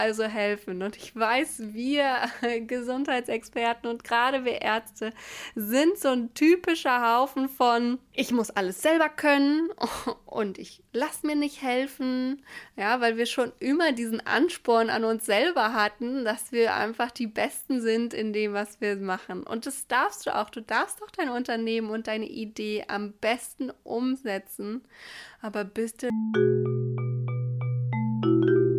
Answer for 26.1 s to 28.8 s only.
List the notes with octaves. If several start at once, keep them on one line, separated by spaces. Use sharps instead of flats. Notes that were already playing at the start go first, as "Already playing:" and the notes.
Already playing: A3
B2 F#4 G#4
B2
B2
B2
B2
A3
B2 E4 F#4
F#4
F4 G4
B2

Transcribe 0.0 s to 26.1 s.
also helfen. Und ich weiß, wir Gesundheitsexperten und gerade wir Ärzte sind so ein typischer Haufen von, ich muss alles selber können und ich lass mir nicht helfen. Ja, weil wir schon immer diesen Ansporn an uns selber hatten, dass wir einfach die Besten sind in dem, was wir machen. Und das darfst du auch. Du darfst auch dein Unternehmen und deine Idee am besten umsetzen. Aber bitte